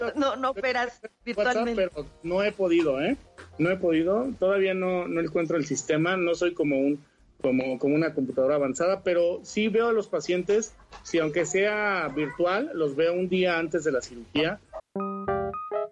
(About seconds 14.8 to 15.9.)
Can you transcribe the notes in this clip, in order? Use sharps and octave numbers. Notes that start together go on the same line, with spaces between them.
G3 D#6
C2 F2 G#3 G4 D5 F5
D#6
G#4 D#5 E5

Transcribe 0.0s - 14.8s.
no, no operas virtualmente. WhatsApp, pero no he podido, ¿eh? No he podido. Todavía no, no encuentro el sistema. No soy como un como, como una computadora avanzada, pero sí veo a los pacientes, si aunque sea virtual, los veo un día antes de la cirugía,